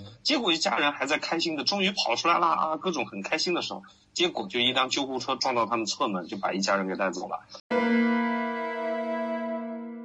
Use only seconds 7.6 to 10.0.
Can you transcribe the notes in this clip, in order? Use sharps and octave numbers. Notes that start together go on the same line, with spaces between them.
A#3 E4 B4